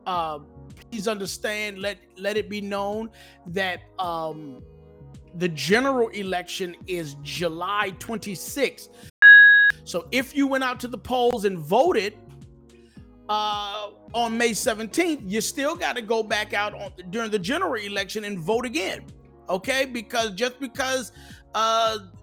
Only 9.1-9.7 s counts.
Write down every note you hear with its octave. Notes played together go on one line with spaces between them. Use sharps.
G#6